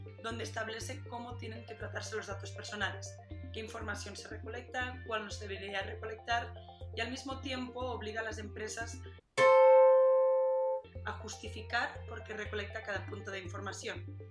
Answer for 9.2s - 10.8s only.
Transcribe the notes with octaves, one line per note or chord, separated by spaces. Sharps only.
A4 C5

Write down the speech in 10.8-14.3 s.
a justificar por qué recolecta cada punto de información.